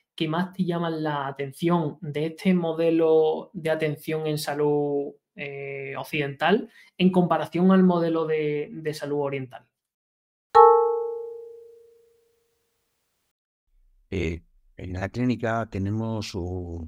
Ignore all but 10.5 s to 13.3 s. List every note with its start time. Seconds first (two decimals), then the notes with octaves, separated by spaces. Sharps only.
10.55 A4 A#4 G#5 A5 C#6 E6